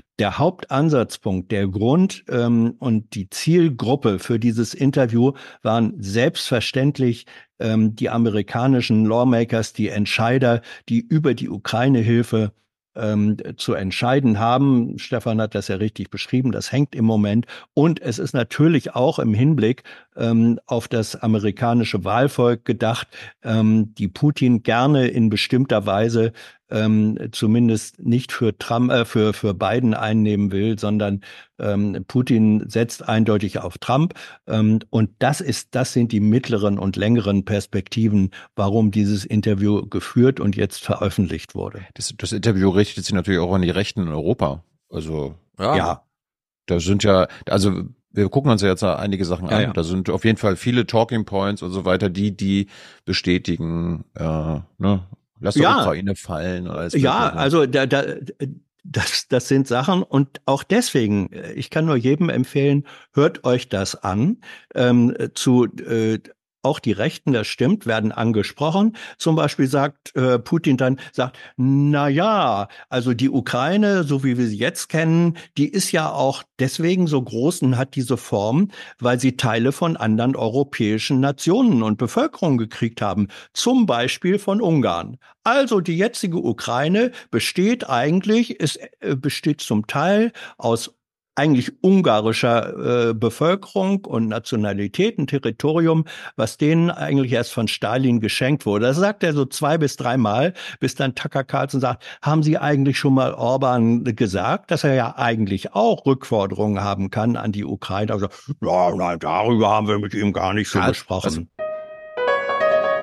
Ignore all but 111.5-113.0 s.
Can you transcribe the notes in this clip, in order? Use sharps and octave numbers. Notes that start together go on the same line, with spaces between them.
D#5
B4
C#5
C#5
D#5
D#5
C#5